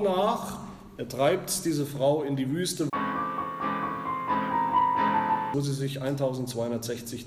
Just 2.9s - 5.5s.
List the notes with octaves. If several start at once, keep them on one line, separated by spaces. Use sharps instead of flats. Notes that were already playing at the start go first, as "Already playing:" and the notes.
F2 C#3 E3 G#3 C4 C#6
D6
C#6
F2 C#3 E3 G#3 C4 D6
C#6
C6
F2 C#3 E3 G#3 C4 B5
A#5
A#5
B5
F2 C#3 E3 G#3 C4 A#5
A5
A5